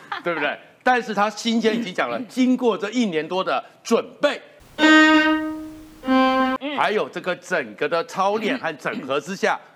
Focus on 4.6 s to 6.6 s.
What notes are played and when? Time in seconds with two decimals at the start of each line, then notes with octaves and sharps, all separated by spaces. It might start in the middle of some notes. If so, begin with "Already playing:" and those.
4.80 D#4
6.06 C4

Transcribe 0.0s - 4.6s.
对不对？但是他今天已经讲了，经过这一年多的准备，